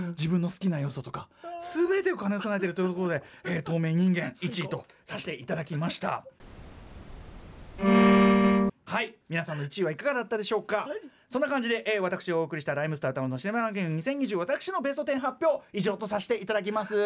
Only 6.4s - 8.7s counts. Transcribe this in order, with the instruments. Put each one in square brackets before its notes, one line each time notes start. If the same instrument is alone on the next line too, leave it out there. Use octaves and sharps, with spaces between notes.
[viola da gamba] G3 A#3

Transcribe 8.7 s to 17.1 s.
はい。皆さんの1位はいかがだったでしょうか、そんな感じで、えー私をお送りしたライムスタータウンのシネマランキング2020私のベスト10発表以上とさせていただきます。